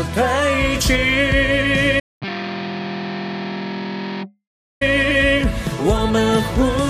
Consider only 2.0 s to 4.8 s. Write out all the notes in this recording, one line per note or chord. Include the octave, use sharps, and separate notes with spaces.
G3 F4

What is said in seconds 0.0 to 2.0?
退去。